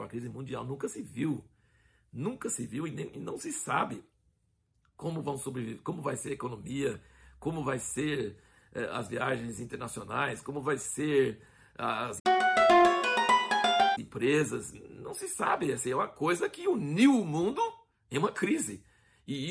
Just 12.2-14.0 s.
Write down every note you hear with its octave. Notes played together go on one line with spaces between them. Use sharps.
F#4
F#5
E5
F4
C#5
B4
A#5
B5
G#5
F5
G5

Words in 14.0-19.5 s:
empresas, não se sabe. Assim, é uma coisa que uniu o mundo em uma crise. E